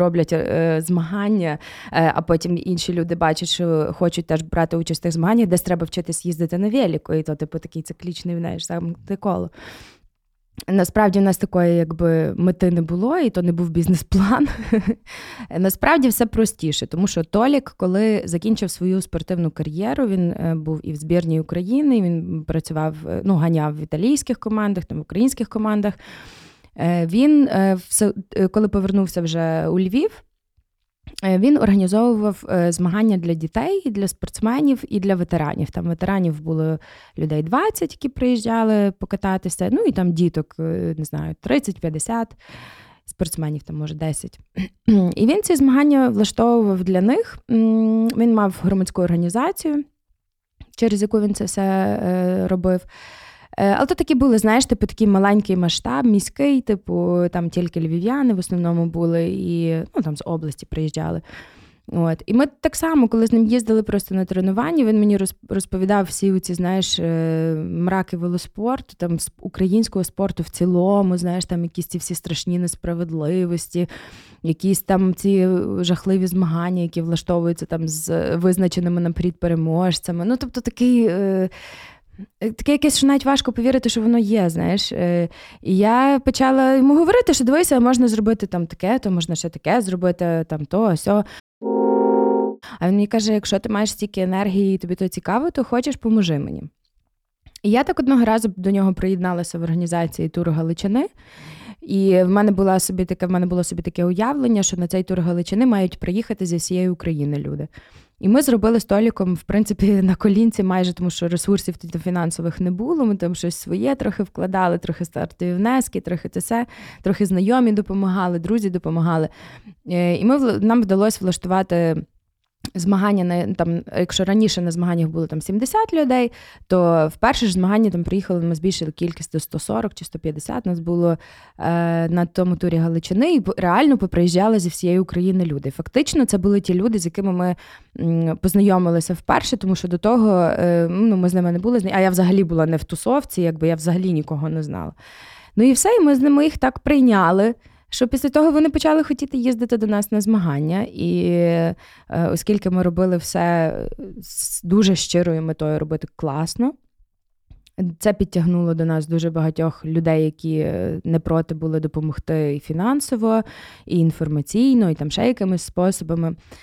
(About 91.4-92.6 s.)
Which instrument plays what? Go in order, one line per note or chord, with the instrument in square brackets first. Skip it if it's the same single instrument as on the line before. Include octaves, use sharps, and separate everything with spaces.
[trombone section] A3 C4 F#4 G4 A#4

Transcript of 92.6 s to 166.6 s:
А він мені каже: якщо ти маєш стільки енергії і тобі то цікаво, то хочеш, поможи мені. І я так одного разу до нього приєдналася в організації Туру Галичини. І в мене була собі таке, в мене було собі таке уявлення, що на цей тур Галичини мають приїхати зі всієї України люди. І ми зробили століком, в принципі, на колінці майже, тому що ресурсів тоді фінансових не було. Ми там щось своє трохи вкладали, трохи стартові внески, трохи це все, трохи знайомі допомагали, друзі допомагали. Е, і ми нам вдалося влаштувати Змагання на там, якщо раніше на змаганнях було там 70 людей, то в перше ж змагання там приїхали ми збільшили кількість до 140 чи 150 нас було е, на тому турі Галичини, і реально поприїжджали зі всієї України люди. Фактично, це були ті люди, з якими ми познайомилися вперше, тому що до того е, ну, ми з ними не були, а я взагалі була не в тусовці, якби я взагалі нікого не знала. Ну і все, і ми з ними їх так прийняли що після того вони почали хотіти їздити до нас на змагання, і е, оскільки ми робили все з дуже щирою метою робити класно. Це підтягнуло до нас дуже багатьох людей, які е, не проти були допомогти і фінансово, і інформаційно, і там ще якимись способами.